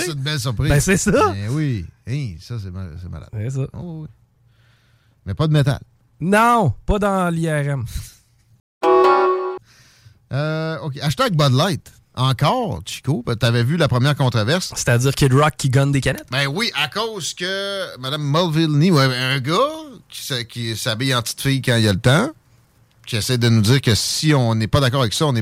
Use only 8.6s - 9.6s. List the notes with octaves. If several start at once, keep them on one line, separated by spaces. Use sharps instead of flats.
E3 F#4
G3 C#4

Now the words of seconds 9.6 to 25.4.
Euh, OK. Hashtag Bud Light. Encore, Chico. Ben, T'avais vu la première controverse. C'est-à-dire Kid Rock qui gonne des canettes? Ben oui, à cause que Mme Mulvaney, ouais, un gars qui, qui s'habille en petite fille quand il y a le temps, qui essaie de nous dire que si on n'est pas d'accord avec ça, on est